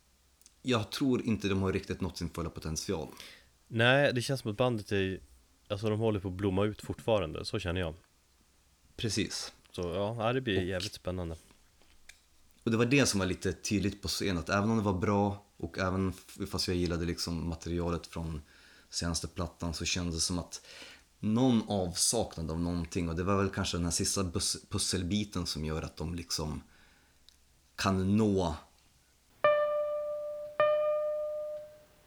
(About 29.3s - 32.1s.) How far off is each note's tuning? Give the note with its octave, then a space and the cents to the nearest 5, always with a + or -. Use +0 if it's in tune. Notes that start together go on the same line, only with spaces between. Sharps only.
D5 +20
D5 +45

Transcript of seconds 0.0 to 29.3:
jag tror inte de har riktigt nått sin fulla potential. Nej, det känns som att bandet är Alltså de håller på att blomma ut fortfarande, så känner jag Precis. Så ja, det blir jävligt spännande Och det var det som var lite tydligt på scenen, att även om det var bra och även fast jag gillade liksom materialet från senaste plattan så kändes det som att någon avsaknad av någonting och det var väl kanske den här sista pusselbiten som gör att de liksom kan nå